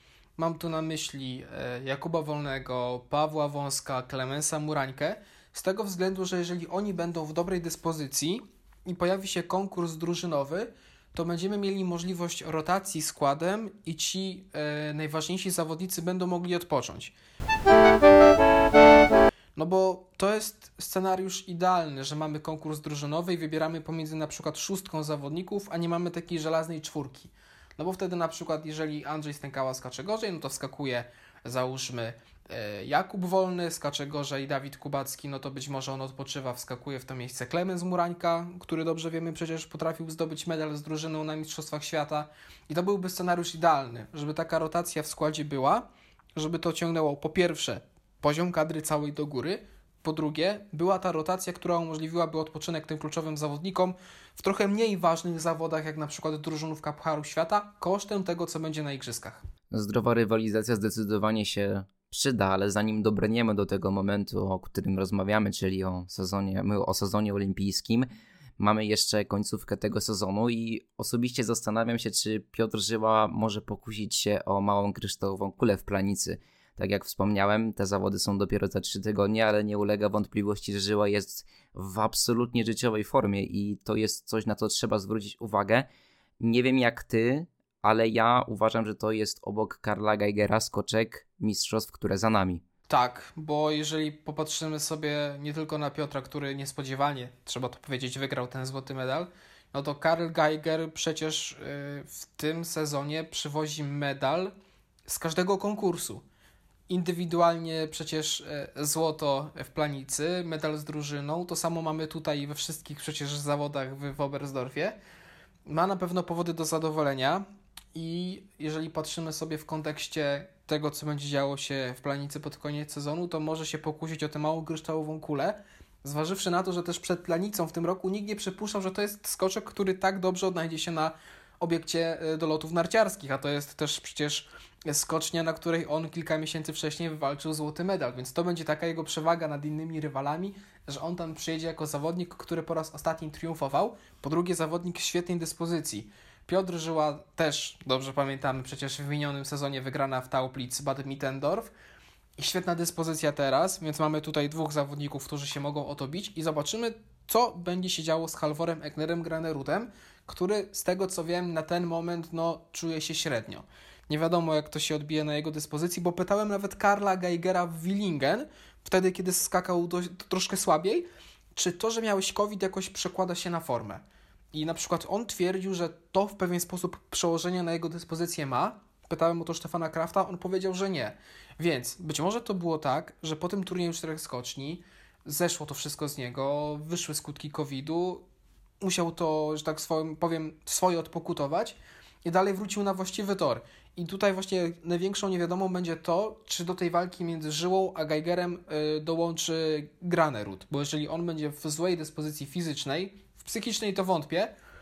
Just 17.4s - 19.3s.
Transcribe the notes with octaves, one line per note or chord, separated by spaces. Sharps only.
A5
A3 E4 G4 G5
F#5
D4 G4 D5
E5
C#4 E4 A4
A3 D4 A4 F#5
A3 C#4 E4 G4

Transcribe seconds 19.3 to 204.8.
No bo to jest scenariusz idealny, że mamy konkurs drużynowy i wybieramy pomiędzy na przykład szóstką zawodników, a nie mamy takiej żelaznej czwórki. No bo wtedy na przykład jeżeli Andrzej Stękała skacze gorzej, no to wskakuje załóżmy e, Jakub Wolny, skacze gorzej Dawid Kubacki, no to być może on odpoczywa, wskakuje w to miejsce Klemens Murańka, który dobrze wiemy przecież potrafił zdobyć medal z drużyną na Mistrzostwach Świata. I to byłby scenariusz idealny, żeby taka rotacja w składzie była, żeby to ciągnęło po pierwsze poziom kadry całej do góry, po drugie, była ta rotacja, która umożliwiłaby odpoczynek tym kluczowym zawodnikom w trochę mniej ważnych zawodach, jak na przykład drużynówka Pucharu Świata, kosztem tego, co będzie na igrzyskach. Zdrowa rywalizacja zdecydowanie się przyda, ale zanim dobrniemy do tego momentu, o którym rozmawiamy, czyli o sezonie, o sezonie olimpijskim, mamy jeszcze końcówkę tego sezonu i osobiście zastanawiam się, czy Piotr Żyła może pokusić się o małą kryształową kulę w planicy. Tak jak wspomniałem, te zawody są dopiero za 3 tygodnie, ale nie ulega wątpliwości, że Żyła jest w absolutnie życiowej formie i to jest coś, na co trzeba zwrócić uwagę. Nie wiem jak ty, ale ja uważam, że to jest obok Karla Geigera skoczek mistrzostw, które za nami. Tak, bo jeżeli popatrzymy sobie nie tylko na Piotra, który niespodziewanie, trzeba to powiedzieć, wygrał ten złoty medal, no to Karl Geiger przecież y, w tym sezonie przywozi medal z każdego konkursu. Indywidualnie przecież y, złoto w planicy, medal z drużyną, to samo mamy tutaj we wszystkich przecież zawodach w, w Oberstdorfie. Ma na pewno powody do zadowolenia. I jeżeli patrzymy sobie w kontekście tego, co będzie działo się w planicy pod koniec sezonu, to może się pokusić o tę małą kryształową kulę, Zważywszy na to, że też przed planicą w tym roku nikt nie przypuszczał, że to jest skoczek, który tak dobrze odnajdzie się na obiekcie e, do lotów narciarskich, a to jest też przecież skocznia, na której on kilka miesięcy wcześniej wywalczył złoty medal, więc to będzie taka jego przewaga nad innymi rywalami, że on tam przyjedzie jako zawodnik, który po raz ostatni triumfował, po drugie zawodnik świetnej dyspozycji. Piotr Żyła też, dobrze pamiętamy, przecież w minionym sezonie wygrana w Tauplitz Bad Mittendorf, i świetna dyspozycja teraz, więc mamy tutaj dwóch zawodników, którzy się mogą o to bić. I zobaczymy, co będzie się działo z Halvorem Egnerem Granerutem, który z tego co wiem na ten moment no, czuje się średnio. Nie wiadomo jak to się odbije na jego dyspozycji, bo pytałem nawet Karla Geigera w Willingen, wtedy kiedy skakał dość, troszkę słabiej, czy to, że miałeś COVID jakoś przekłada się na formę. I na przykład on twierdził, że to w pewien sposób przełożenie na jego dyspozycję ma, Pytałem o to Stefana Krafta, on powiedział, że nie. Więc być może to było tak, że po tym turnieju czterech skoczni zeszło to wszystko z niego, wyszły skutki COVID-u, musiał to, że tak swoim, powiem, swoje odpokutować i dalej wrócił na właściwy tor. I tutaj właśnie największą niewiadomą będzie to, czy do tej walki między Żyłą a Geigerem y, dołączy Granerud, bo jeżeli on będzie w złej dyspozycji fizycznej, w psychicznej to wątpię,